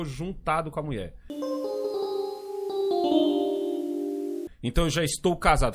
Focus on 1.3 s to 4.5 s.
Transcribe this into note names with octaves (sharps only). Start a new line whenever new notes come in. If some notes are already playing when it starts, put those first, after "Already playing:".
Already playing: D4
C5
G#4
G#4
G4
G#4
G4
F4
D4
D#4